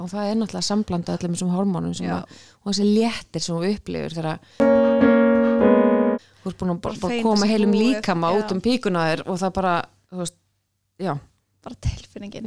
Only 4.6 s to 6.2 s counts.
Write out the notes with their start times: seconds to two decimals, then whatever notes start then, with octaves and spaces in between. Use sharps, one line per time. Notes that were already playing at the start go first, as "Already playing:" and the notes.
Already playing: A#3 C#4
5.01 A#3 C#4
5.60 G#3 B3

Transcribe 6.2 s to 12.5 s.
þú ert búin að bara, bara koma heilum líkama út um píkuna þér og það bara, veist, bara tilfinningin.